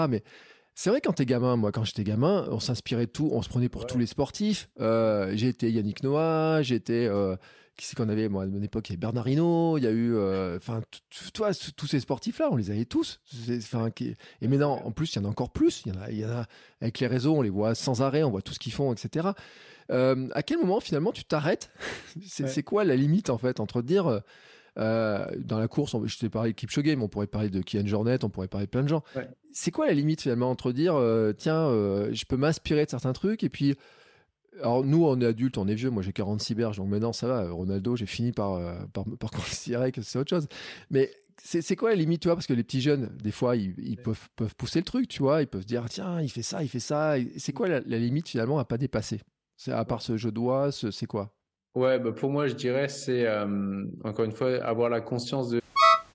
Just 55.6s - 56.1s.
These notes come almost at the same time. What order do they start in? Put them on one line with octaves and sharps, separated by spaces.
C#6 D#6 E5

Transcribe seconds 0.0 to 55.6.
Mais c'est vrai quand t'es gamin, moi quand j'étais gamin, on s'inspirait de tout, on se prenait pour tous les sportifs. Euh, j'ai été Yannick Noah, j'ai été euh, qui c'est qu'on avait moi à mon époque, il y avait Bernard Hinault, il y a eu euh, enfin toi tous ces sportifs là, on les avait tous. Enfin et maintenant en plus il y en a encore plus, il y en a il y en a avec les réseaux, on les voit sans arrêt, on voit tout ce qu'ils font, etc. Euh, à quel moment finalement tu t'arrêtes? C'est quoi la limite en fait entre dire euh, dans la course, je t'ai parlé de Kipchoge, mais on pourrait parler de Kian Jornet, on pourrait parler de plein de gens. C'est quoi la limite finalement entre dire, euh, tiens, euh, je peux m'inspirer de certains trucs et puis alors nous, on est adultes, on est vieux. Moi, j'ai 46 berges, donc maintenant ça va. Ronaldo, j'ai fini par, par, par considérer que c'est autre chose. Mais c'est quoi la limite, tu vois Parce que les petits jeunes, des fois, ils, peuvent, peuvent pousser le truc, tu vois. Ils peuvent se dire, tiens, il fait ça, il fait ça. C'est quoi la, la, limite finalement à pas dépasser? À part ce je dois, c'est quoi? Ouais, bah pour moi, je dirais, c'est euh, encore une fois avoir la conscience de